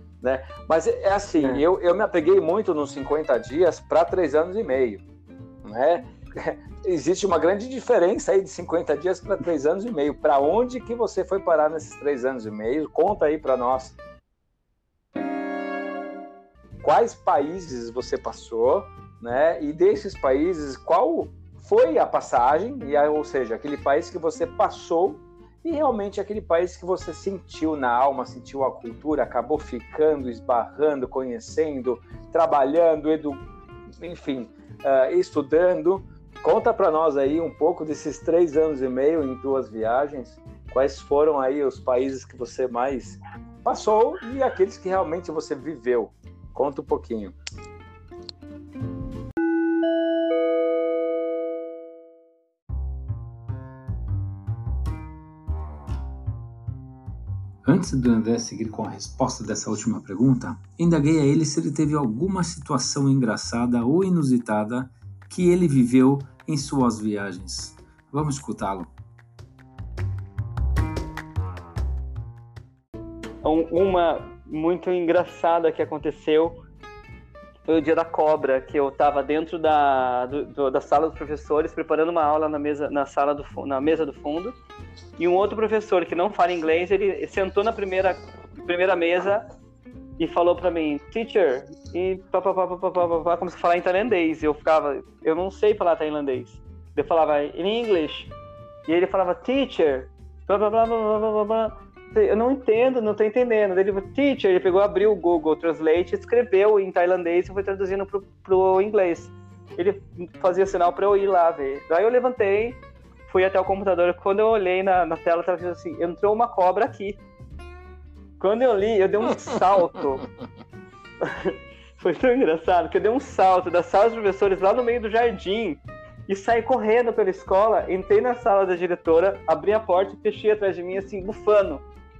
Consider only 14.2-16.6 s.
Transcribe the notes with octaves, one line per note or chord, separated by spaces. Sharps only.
G3 C#4 D#4 C#5 F5